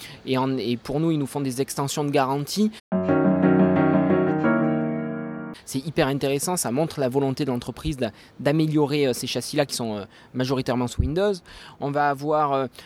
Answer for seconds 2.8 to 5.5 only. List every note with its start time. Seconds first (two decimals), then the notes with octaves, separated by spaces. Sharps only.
2.92 F#2
3.08 D#3 F#3 C#4
3.25 F#2
3.43 D#3 F#3 C#4
3.59 F#2
3.76 D#3 F#3 C#4
3.93 F#2
4.10 D#3 F#3 C#4
4.27 D#3
4.43 A#3 E4 A#4 C#5
4.60 D#3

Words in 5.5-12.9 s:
C'est hyper intéressant. Ça montre la volonté de l'entreprise d'a- d'améliorer euh, ces châssis-là qui sont euh, majoritairement sous Windows. On va avoir